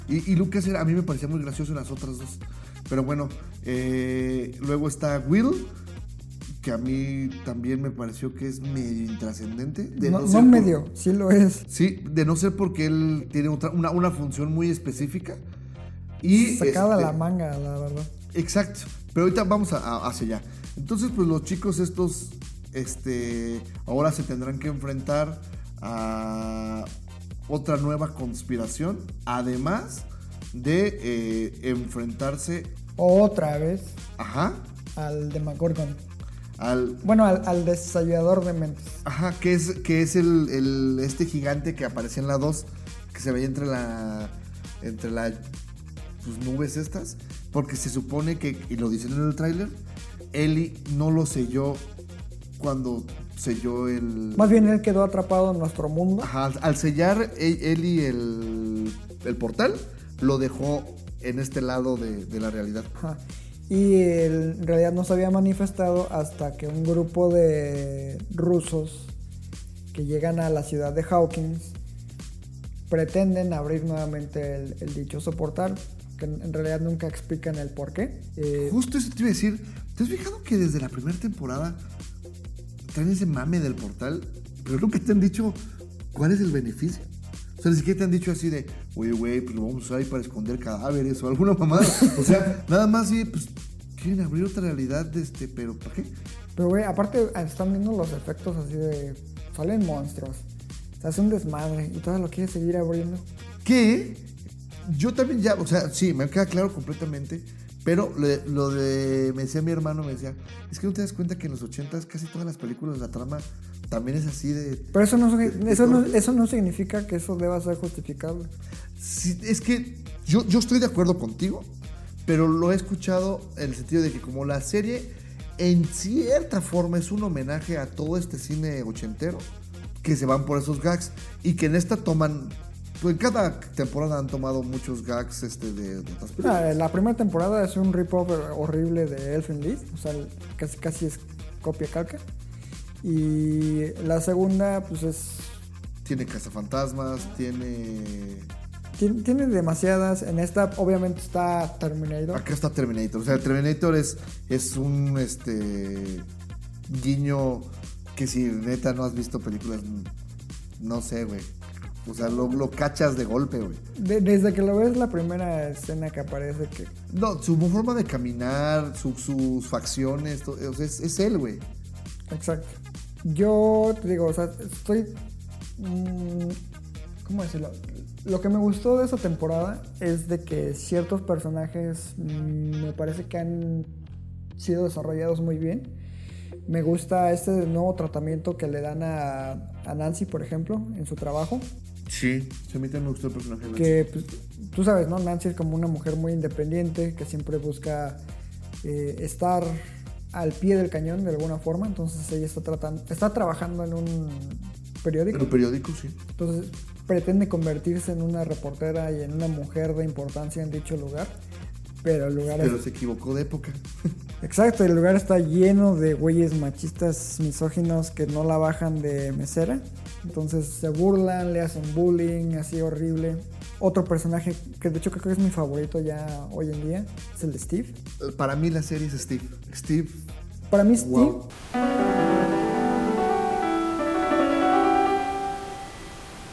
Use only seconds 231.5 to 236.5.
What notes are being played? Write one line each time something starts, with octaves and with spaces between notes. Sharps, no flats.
B3
C#4
B3
G3
F#3
E3
F#3
E3
G3
A3
B3
B3
B3
A3
F#4
G4
F#4
E4
D4
E4
F#4
E4
D4
C#4
E4
F#4
G4
G4
G4
G4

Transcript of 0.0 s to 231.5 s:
Y, y Lucas era, a mí me parecía muy gracioso en las otras dos. Pero bueno, eh, luego está Will, que a mí también me pareció que es medio intrascendente. de No, no ser por- medio, sí lo es. Sí, de no ser porque él tiene otra, una, una función muy específica. Y, Sacada este, la manga, la verdad. Exacto. Pero ahorita vamos a- a- hacia allá. Entonces, pues los chicos estos, este, ahora se tendrán que enfrentar a otra nueva conspiración, además de eh, enfrentarse, Otra vez ajá, al Demagorgon. Al, Bueno, al, al desayudador de mentes. ajá, que es, que es el, el- este gigante que aparecía en la 2, que se veía entre la, entre la, pues, nubes estas, porque se supone que, y lo dicen en el tráiler, Ellie no lo selló cuando selló el... Más bien él quedó atrapado en nuestro mundo. Ajá, al, sellar e- Ellie el, el portal, lo dejó en este lado de, de la realidad. Ajá. Y en realidad no se había manifestado hasta que un grupo de rusos que llegan a la ciudad de Hawkins pretenden abrir nuevamente el, el dichoso portal, que en en realidad nunca explican el por qué. Eh, Justo eso te iba a decir. ¿Te has fijado que desde la primera temporada traen ese mame del portal? Pero nunca te han dicho cuál es el beneficio. O sea, ni siquiera te han dicho así de, oye, güey, pues lo vamos a usar ahí para esconder cadáveres o alguna mamada. O sea, nada más sí, pues quieren abrir otra realidad, de este, pero ¿para qué? Pero, güey, aparte están viendo los efectos así de. Salen monstruos. Se hace un desmadre y todo lo quiere seguir abriendo. Que yo también ya, o sea, sí, me queda claro completamente. Pero lo, lo de, me decía mi hermano, me decía, es que no te das cuenta que en los 80 casi todas las películas, la trama también es así de... Pero eso no, eso no, eso no significa que eso deba ser justificable. Sí, es que yo, yo estoy de acuerdo contigo, pero lo he escuchado en el sentido de que como la serie en cierta forma es un homenaje a todo este cine ochentero, que se van por esos gags y que en esta toman, pues en cada temporada han tomado muchos gags este, de, de otras películas. Ah, La primera temporada es un rip-off horrible de Elfen Lied, o sea, casi, casi es copia calca. Y la segunda, pues es. Tiene cazafantasmas, tiene... Tiene, tiene demasiadas. En esta, obviamente, está Terminator. Acá está Terminator. O sea, Terminator es, es un este guiño que si neta no has visto películas, no sé, güey. O sea, lo, lo cachas de golpe, güey. De- desde que lo ves, la primera escena que aparece, que No, su forma de caminar, su- sus facciones, to- o sea, es, es él, güey. Exacto. Yo te digo, o sea, estoy. mm, ¿Cómo decirlo? Lo que me gustó de esa temporada es de que ciertos personajes mm, me parece que han sido desarrollados muy bien. Me gusta este nuevo tratamiento que le dan a, a Nancy, por ejemplo, en su trabajo. Sí. Se a mí también me gustó el personaje. de Que pues, tú sabes, ¿no? Nancy es como una mujer muy independiente que siempre busca eh, estar al pie del cañón de alguna forma. Entonces ella está tratando, está trabajando en un periódico. En un periódico, sí. Entonces pretende convertirse en una reportera y en una mujer de importancia en dicho lugar. Pero el lugar Pero es... se equivocó de época. Exacto, el lugar está lleno de güeyes machistas misóginos que no la bajan de mesera. Entonces se burlan, le hacen bullying, así horrible. Otro personaje que de hecho creo que es mi favorito ya hoy en día es el de Steve. Para mí la serie es Steve. Steve, Para mí Steve, Wow.